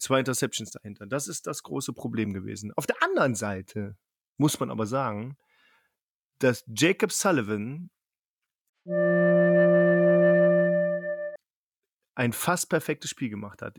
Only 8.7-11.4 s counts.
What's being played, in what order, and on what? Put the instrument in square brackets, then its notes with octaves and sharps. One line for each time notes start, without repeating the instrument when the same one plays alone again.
[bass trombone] F3 [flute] D5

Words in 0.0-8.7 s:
Zwei Interceptions dahinter. Das ist das große Problem gewesen. Auf der anderen Seite muss man aber sagen, dass Jacob Sullivan